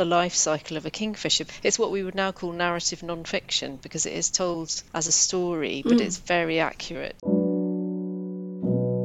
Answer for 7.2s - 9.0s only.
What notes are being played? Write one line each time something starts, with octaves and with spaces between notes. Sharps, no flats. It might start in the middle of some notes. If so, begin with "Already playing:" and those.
F#3 D4 B4
B2 F#3 B3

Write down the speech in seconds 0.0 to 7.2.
life cycle of a kingfisher. It's what we would now call narrative non-fiction because it is told as a story, but mm. it's very accurate